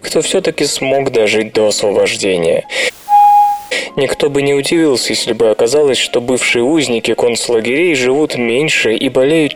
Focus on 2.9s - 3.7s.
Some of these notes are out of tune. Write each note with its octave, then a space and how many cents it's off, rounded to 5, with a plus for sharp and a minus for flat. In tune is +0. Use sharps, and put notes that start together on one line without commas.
G#5 -15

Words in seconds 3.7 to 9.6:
Никто бы не удивился, если бы оказалось, что бывшие узники концлагерей живут меньше и болеют